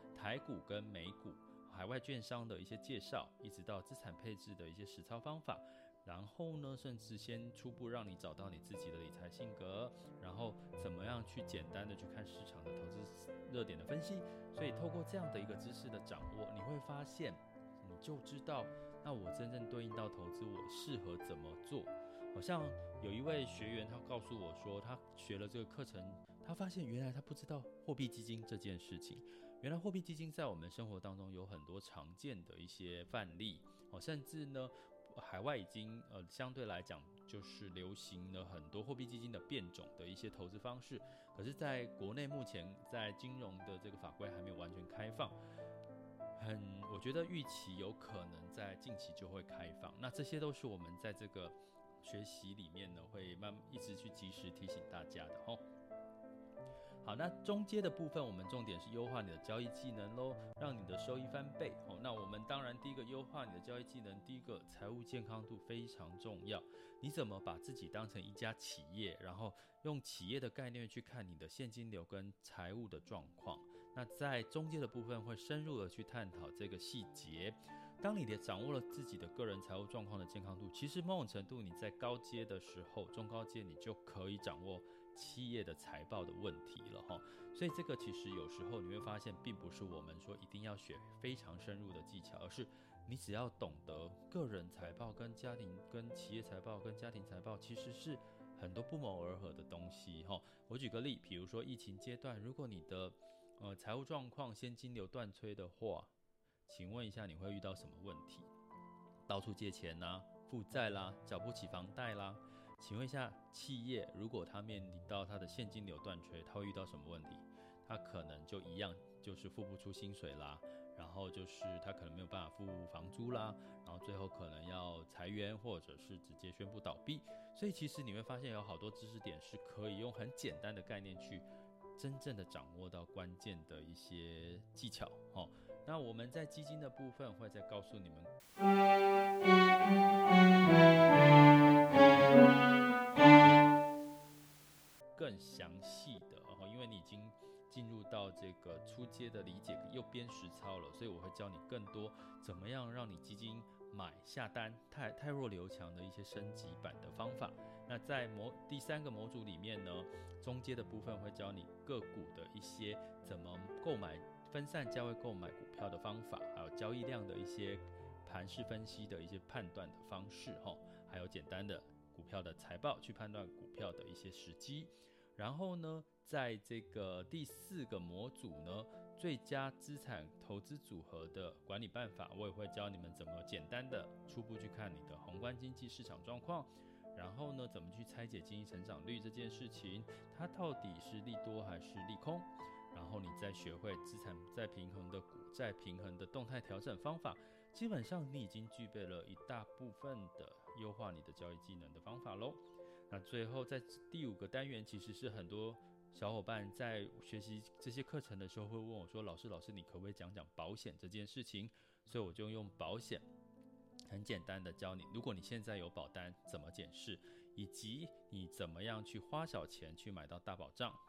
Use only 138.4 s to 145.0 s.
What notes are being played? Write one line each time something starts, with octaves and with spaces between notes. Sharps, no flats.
G3 G4
F#3 F#4
G3 G4
F#3 F#4
E3 E4
D3 D4
C#3 C#4
B3
D3 D4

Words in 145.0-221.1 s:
更详细的，哦，因为你已经。进入到这个初阶的理解又边实操了，所以我会教你更多怎么样让你基金买下单太太弱留强的一些升级版的方法。那在模第三个模组里面呢，中阶的部分会教你个股的一些怎么购买分散价位购买股票的方法，还有交易量的一些盘势分析的一些判断的方式哈，还有简单的股票的财报去判断股票的一些时机。然后呢，在这个第四个模组呢，最佳资产投资组合的管理办法，我也会教你们怎么简单的初步去看你的宏观经济市场状况，然后呢，怎么去拆解经济成长率这件事情，它到底是利多还是利空，然后你再学会资产再平衡的股债平衡的动态调整方法，基本上你已经具备了一大部分的优化你的交易技能的方法喽。那最后，在第五个单元，其实是很多小伙伴在学习这些课程的时候会问我说：“老师，老师，你可不可以讲讲保险这件事情？”所以我就用保险，很简单的教你，如果你现在有保单，怎么检视，以及你怎么样去花小钱去买到大保障。